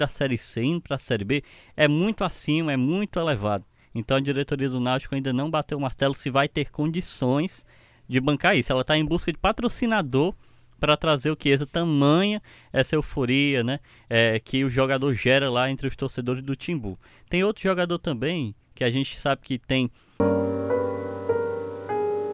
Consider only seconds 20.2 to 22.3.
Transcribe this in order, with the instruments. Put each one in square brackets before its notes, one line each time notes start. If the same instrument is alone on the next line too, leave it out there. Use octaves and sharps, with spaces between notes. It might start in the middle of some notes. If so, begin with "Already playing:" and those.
Already playing: [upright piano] G2 G3 A#3 C#4 A#4
B4
A#4
G#4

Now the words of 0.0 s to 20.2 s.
da Série C, indo para a Série B, é muito acima, é muito elevado. Então a diretoria do Náutico ainda não bateu o martelo se vai ter condições de bancar isso. Ela está em busca de patrocinador para trazer o essa tamanha essa euforia, né, é, que o jogador gera lá entre os torcedores do Timbu. Tem outro jogador também que a gente sabe que tem